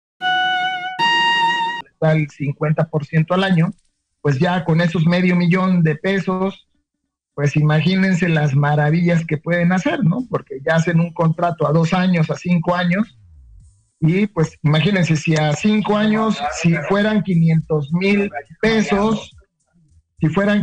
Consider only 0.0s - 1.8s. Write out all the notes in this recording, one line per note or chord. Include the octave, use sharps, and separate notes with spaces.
F#5
A#5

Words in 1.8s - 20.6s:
les da el 50% al año, pues ya con esos medio millón de pesos, pues imagínense las maravillas que pueden hacer, ¿no? Porque ya hacen un contrato a dos años, a cinco años, y pues imagínense si a cinco años, si fueran 500 mil pesos, si fueran